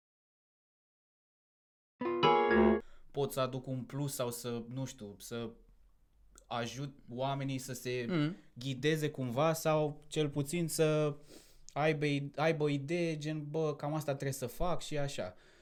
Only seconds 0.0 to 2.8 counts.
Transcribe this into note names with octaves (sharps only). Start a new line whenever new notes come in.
B3 F4
A#3 G#4 C#5 G#5 B5 E6
D2 F4 A#4 E5 G#6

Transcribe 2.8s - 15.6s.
pot să aduc un plus sau să, nu știu, să ajut oamenii să se Mm. ghideze cumva sau cel puțin să aibă, aibă o idee gen, bă, cam asta trebuie să fac și așa.